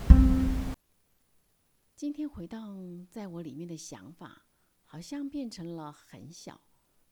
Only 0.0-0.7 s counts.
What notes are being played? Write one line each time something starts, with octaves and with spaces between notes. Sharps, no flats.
C4